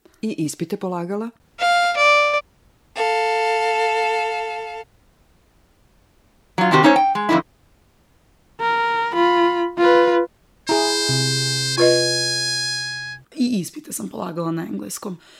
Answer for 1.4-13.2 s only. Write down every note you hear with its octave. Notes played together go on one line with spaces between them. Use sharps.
F5
D5
A4 F5
F#3 F4
C3 D#3 C4 F#4 G4
A3 C#4 D#4 C5 C#5
G5
G#3
F2 A2 D3 D#4 E4
A#4
F4 B5
F4 B4
E4 G#4 C5 A#5
C3
F4 B4 D#5 G#5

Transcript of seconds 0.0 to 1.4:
I ispite polagala?